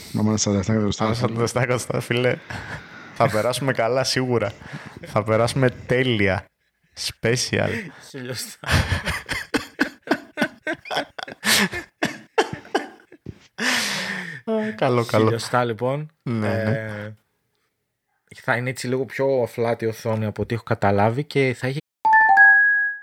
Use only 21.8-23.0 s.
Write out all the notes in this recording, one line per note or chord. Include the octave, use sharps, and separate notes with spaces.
A5
A6
A5
G5
G#6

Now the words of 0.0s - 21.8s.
Μα είναι 47 εκατοστά. 47 εκατοστά, φίλε. Θα περάσουμε καλά, σίγουρα. θα περάσουμε τέλεια. Special. Χιλιοστά. καλό, καλό. Χιλιοστά, λοιπόν. Ναι, Ε, ναι. θα είναι έτσι λίγο πιο αφλάτη η οθόνη από ό,τι έχω καταλάβει και θα έχει